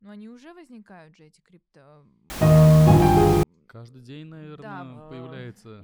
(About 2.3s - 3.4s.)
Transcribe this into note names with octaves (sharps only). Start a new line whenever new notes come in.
D#2 D#3 D#5
G1 G2 F3 G#5
G5
G#4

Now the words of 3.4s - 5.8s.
Каждый день, наверное, Да. появляется.